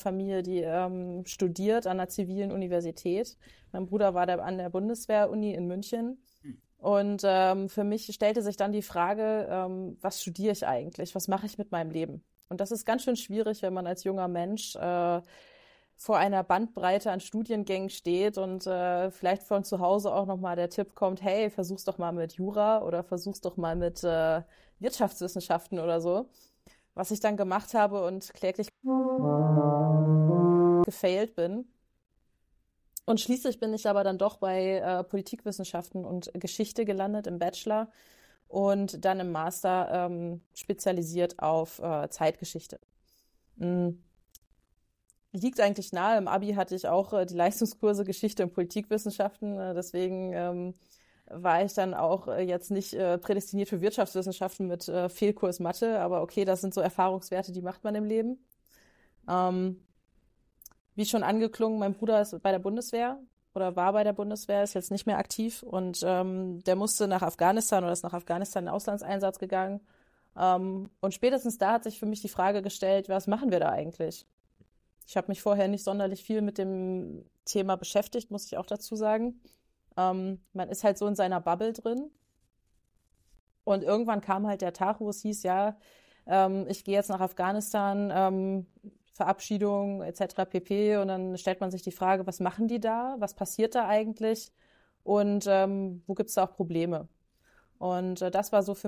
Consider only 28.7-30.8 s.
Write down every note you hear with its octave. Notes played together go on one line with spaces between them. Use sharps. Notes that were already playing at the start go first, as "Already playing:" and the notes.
C4
C4
D3
D#3
D3
D#3
D#3
F3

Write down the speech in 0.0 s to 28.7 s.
Familie, die ähm, studiert an der zivilen Universität. Mein Bruder war der, an der Bundeswehr-Uni in München. Und ähm, für mich stellte sich dann die Frage, ähm, was studiere ich eigentlich? Was mache ich mit meinem Leben? Und das ist ganz schön schwierig, wenn man als junger Mensch äh, vor einer Bandbreite an Studiengängen steht und äh, vielleicht von zu Hause auch nochmal der Tipp kommt, hey, versuch's doch mal mit Jura oder versuch's doch mal mit äh, Wirtschaftswissenschaften oder so. Was ich dann gemacht habe und kläglich